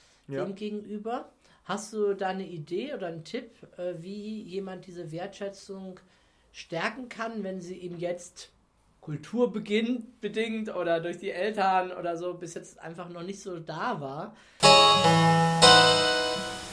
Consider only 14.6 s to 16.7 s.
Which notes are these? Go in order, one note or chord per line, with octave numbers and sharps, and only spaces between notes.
E4 G#4 C#5 D#5 E5
E3
D#4 E4 B4 C5 F#5